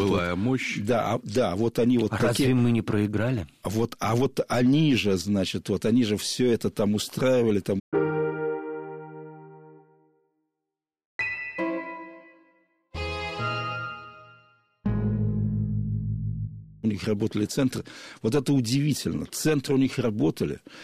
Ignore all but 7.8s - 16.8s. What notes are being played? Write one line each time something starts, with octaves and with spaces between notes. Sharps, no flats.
D#3 G4 A#4
B6 D#7 E7
C#4 E4 C5
E2 E3 G#4 C5
A#2 D#5 F6
G#1 A2 G#3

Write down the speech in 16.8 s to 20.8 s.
у них работали центры. Вот это удивительно. Центры у них работали.